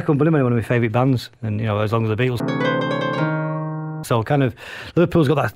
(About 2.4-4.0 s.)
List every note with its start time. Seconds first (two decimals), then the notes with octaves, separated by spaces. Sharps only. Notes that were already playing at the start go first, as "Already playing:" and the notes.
Already playing: D2 C3 E3
2.48 C#5
2.60 B4 C5
2.81 C5
2.91 C#5
3.01 C5
3.13 D#3 C#5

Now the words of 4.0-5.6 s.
still kind of Liverpool's got that.